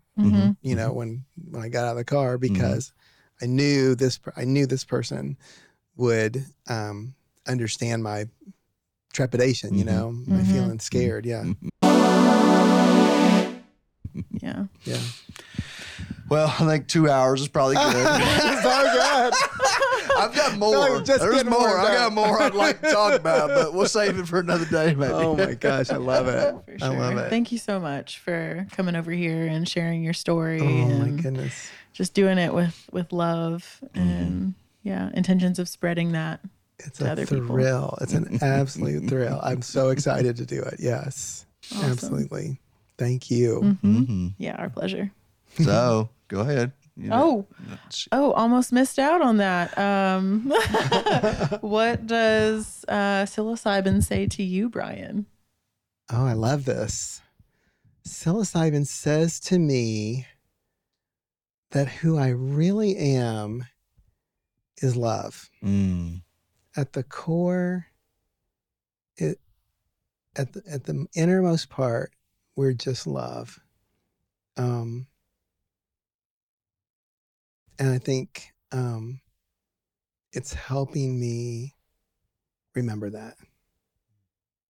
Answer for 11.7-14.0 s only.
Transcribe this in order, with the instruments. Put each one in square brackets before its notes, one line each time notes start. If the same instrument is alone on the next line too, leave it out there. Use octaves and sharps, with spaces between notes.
[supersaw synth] F#3 A3 B3 D4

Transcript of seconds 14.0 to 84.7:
yeah yeah. Well, I think two hours is probably good. so good. I've got more. No, just There's more. I got more I'd like to talk about, but we'll save it for another day, maybe. Oh my gosh, I love it. for I love it. thank you so much for coming over here and sharing your story Oh my goodness. just doing it with with love and yeah intentions of spreading that It's a other people. thrill. It's an absolute thrill. I'm so excited to do it. Yes, Awesome. absolutely. Thank you. Mm-hmm. yeah our pleasure So go ahead. You know, oh oh almost missed out on that um what does uh psilocybin say to you brian Oh, I love this. Psilocybin says to me that who I really am is love. Mm, At the core, it at the, at the innermost part, we're just love. Um, and I think um, it's helping me remember that.